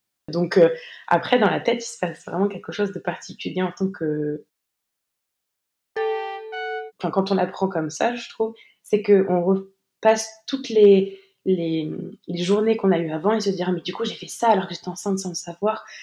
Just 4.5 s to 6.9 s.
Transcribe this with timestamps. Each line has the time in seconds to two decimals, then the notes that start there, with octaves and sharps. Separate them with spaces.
5.96 G4 A4
6.52 F#5